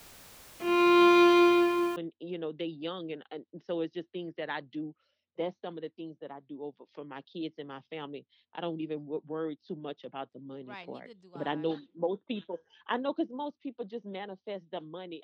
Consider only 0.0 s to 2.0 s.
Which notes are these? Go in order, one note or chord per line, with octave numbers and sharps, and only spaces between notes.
F4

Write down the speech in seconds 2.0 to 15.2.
And you know, they young, and, and so it's just things that I do. That's some of the things that I do over for my kids and my family I don't even wo- worry too much about the money Right. part. But I I. know most people, I know because most people just manifest the money.